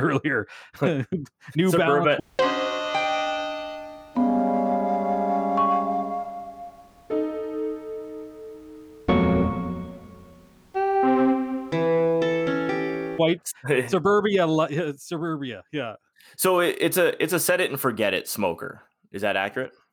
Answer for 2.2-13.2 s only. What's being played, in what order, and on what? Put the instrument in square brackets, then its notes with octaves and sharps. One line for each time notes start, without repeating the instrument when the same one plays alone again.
[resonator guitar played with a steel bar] C#4 F#4 [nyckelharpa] D4 D#5 [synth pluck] C5
[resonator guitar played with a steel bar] G5
[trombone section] G3 G#3 C#4 [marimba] B3 [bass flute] F5
[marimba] C#6
[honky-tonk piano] D#4 A4
[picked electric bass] D#1 G#3 B3 [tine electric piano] F2 F#3 C#6 [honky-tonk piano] A#3
[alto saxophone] G4
[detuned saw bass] C4
[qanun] E3
A4
C#4
G4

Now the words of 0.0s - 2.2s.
earlier. New Balance